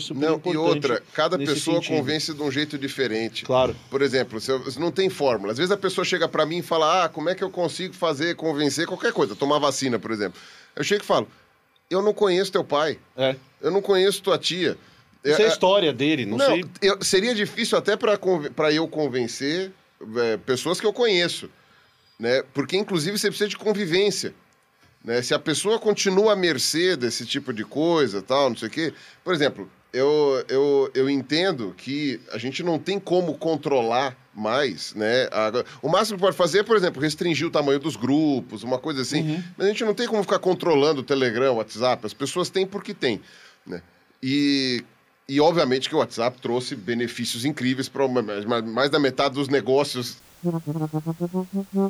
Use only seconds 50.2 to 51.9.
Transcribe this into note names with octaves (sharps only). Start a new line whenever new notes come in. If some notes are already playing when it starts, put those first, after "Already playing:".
F3
E3
D3
E3
D#3
D#3
E3
F3
F#3
G3
G3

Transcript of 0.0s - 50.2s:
super Não, importante. e outra, cada pessoa sentido. convence de um jeito diferente. Claro. Por exemplo, se eu- se não tem fórmula. Às vezes a pessoa chega pra mim e fala: Ah, como é que eu consigo fazer, convencer qualquer coisa? Tomar vacina, por exemplo. Eu chego e falo: Eu não conheço teu pai. É. Eu não conheço tua tia. Não sei a É, história dele, não, não, sei. eu- seria difícil até para eu convencer é, pessoas que eu conheço, né? Porque inclusive você precisa de convivência, né? Se a pessoa continua à mercê desse tipo de coisa, tal, não sei o quê. Por exemplo, eu, eu, eu entendo que a gente não tem como controlar mais, né? A- o máximo que pode fazer é, por exemplo, restringir o tamanho dos grupos, uma coisa assim. Mas a gente não tem como ficar controlando o Telegram, o WhatsApp. As pessoas têm porque têm, né? E, e obviamente que o WhatsApp trouxe benefícios incríveis para mais, mais da metade dos negócios